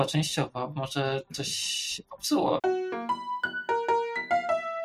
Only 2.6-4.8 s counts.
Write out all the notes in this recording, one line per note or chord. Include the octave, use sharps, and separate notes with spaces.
F#4
A#3
B5
F#6
A#4
A#4
B6
F5
E5